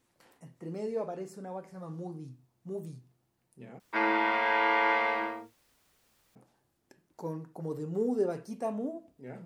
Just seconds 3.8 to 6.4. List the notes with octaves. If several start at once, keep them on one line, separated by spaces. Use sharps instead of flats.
A2 A#3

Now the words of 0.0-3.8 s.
Entre medio aparece una weá que se llama Movie. Movie.